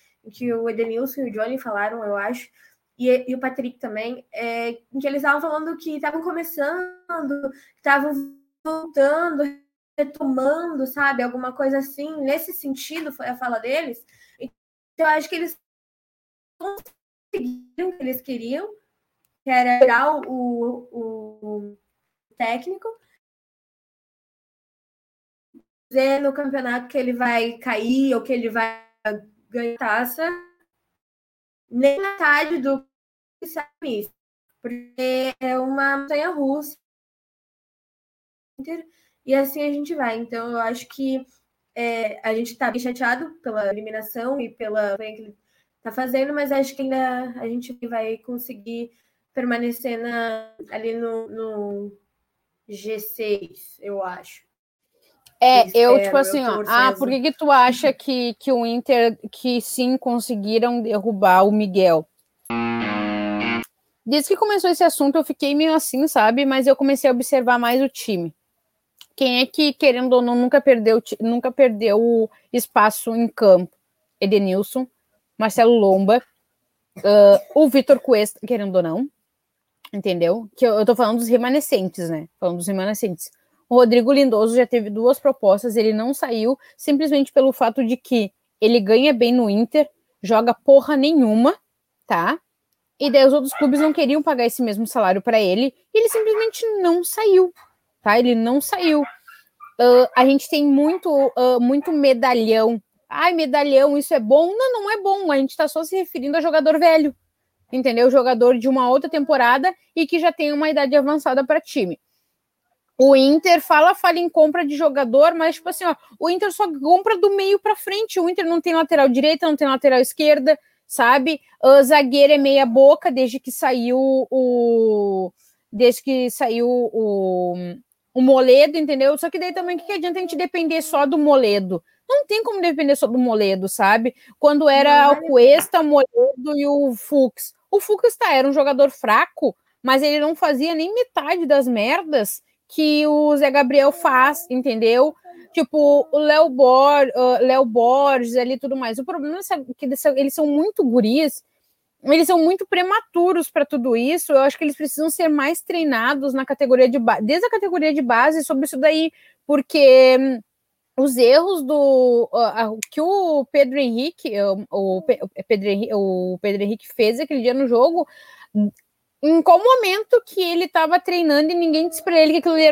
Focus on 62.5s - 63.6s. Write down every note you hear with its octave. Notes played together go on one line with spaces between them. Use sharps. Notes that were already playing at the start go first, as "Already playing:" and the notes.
Already playing: A#2
G#2
A#2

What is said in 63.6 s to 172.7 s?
Desde que começou esse assunto, eu fiquei meio assim, sabe? Mas eu comecei a observar mais o time. Quem é que, querendo ou não, nunca perdeu, nunca perdeu o espaço em campo? Edenilson, Marcelo Lomba, ah, o Vitor Cuesta, querendo ou não, entendeu? Que eu, eu tô falando dos remanescentes, né? Falando dos remanescentes. O Rodrigo Lindoso já teve duas propostas, ele não saiu, simplesmente pelo fato de que ele ganha bem no Inter, joga porra nenhuma, tá? E daí os outros clubes não queriam pagar esse mesmo salário para ele, e ele simplesmente não saiu, tá? Ele não saiu. Uh, a gente tem muito, uh, muito medalhão. Ai, medalhão, isso é bom? Não, não é bom. A gente está só se referindo a jogador velho, entendeu? Jogador de uma outra temporada e que já tem uma idade avançada para time. O Inter fala, fala em compra de jogador, mas tipo assim, ó, o Inter só compra do meio para frente. O Inter não tem lateral direita, não tem lateral esquerda, sabe? O zagueiro é meia boca desde que saiu o desde que saiu o, o Moledo, entendeu? Só que daí também o que, que adianta a gente depender só do Moledo? Não tem como depender só do Moledo, sabe? Quando era o Cuesta, o Moledo e o Fux. O tá, era um jogador fraco, mas ele não fazia nem metade das merdas que o Zé Gabriel faz, entendeu? Tipo, o Léo Bor, uh, Borges ali tudo mais. O problema é que eles são muito guris, eles são muito prematuros para tudo isso. Eu acho que eles precisam ser mais treinados na categoria de base, desde a categoria de base sobre isso daí, porque hum, os erros do uh, que o Pedro Henrique, o, Pedro, o Pedro Henrique fez aquele dia no jogo, em qual momento que ele estava treinando e ninguém disse para ele que aquilo era